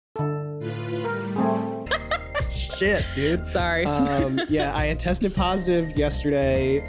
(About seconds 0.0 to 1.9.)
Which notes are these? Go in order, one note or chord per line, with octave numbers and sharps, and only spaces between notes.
D3 A4
A2 F4 B4
A2 G3 A#4
A3 C4 G#4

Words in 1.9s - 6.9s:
shit, dude. sorry. um, yeah, I had tested positive yesterday.